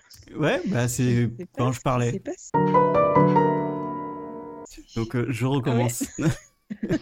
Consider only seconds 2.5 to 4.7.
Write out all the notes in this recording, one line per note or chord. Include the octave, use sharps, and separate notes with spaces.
D3 F#3 A#4 A#5
B4 B5
D5 D6
D3 F#3 B4 B5
A#4 A#5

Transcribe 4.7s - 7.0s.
Donc euh, je recommence.